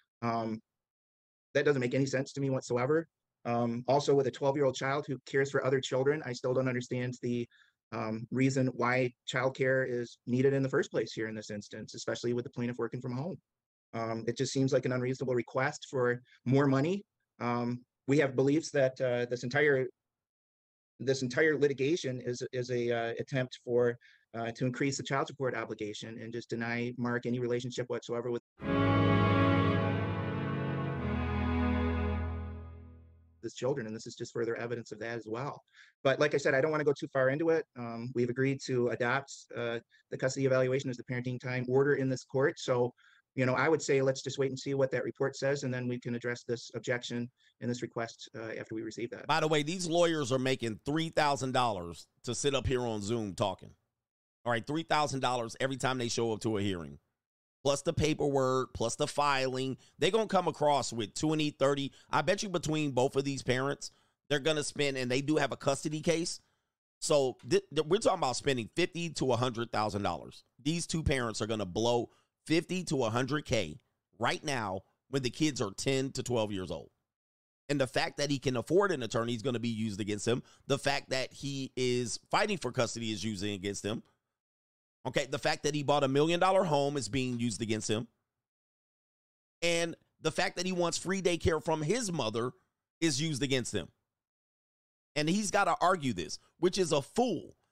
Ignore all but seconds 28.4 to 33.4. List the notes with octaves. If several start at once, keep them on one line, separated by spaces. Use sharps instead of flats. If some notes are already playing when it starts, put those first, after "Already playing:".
G#1 F#2 E3 G#3 C#4
F#2 C#3 E3 A3
E2 B2 G#3 B3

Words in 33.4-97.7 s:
his children. And this is just further evidence of that as well. But like I said, I don't want to go too far into it. Um, we've agreed to adopt uh, the custody evaluation as the parenting time order in this court. So, you know, I would say let's just wait and see what that report says, and then we can address this objection and this request uh, after we receive that. By the way, these lawyers are making three thousand dollars to sit up here on Zoom talking. All right, three thousand dollars every time they show up to a hearing. Plus the paperwork, plus the filing. They're gonna come across with 20, 30. I bet you between both of these parents, they're gonna spend, and they do have a custody case. So th- th- we're talking about spending fifty to hundred thousand dollars. These two parents are gonna blow fifty to hundred K right now when the kids are 10 to 12 years old. And the fact that he can afford an attorney is going to be used against him. The fact that he is fighting for custody is using against him. Okay. The fact that he bought a million dollar home is being used against him. And the fact that he wants free daycare from his mother is used against him. And he's got to argue this, which is a fool.